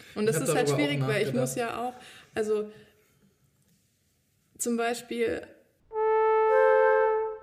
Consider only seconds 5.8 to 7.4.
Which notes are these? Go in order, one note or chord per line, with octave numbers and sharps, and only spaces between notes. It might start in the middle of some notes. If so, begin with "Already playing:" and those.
A4
C5